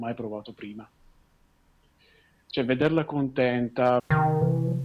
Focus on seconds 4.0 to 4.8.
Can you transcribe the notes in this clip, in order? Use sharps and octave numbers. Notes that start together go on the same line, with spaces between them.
C3 D#3
C3 E3
F3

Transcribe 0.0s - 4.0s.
mai provato prima. Cioè, vederla contenta,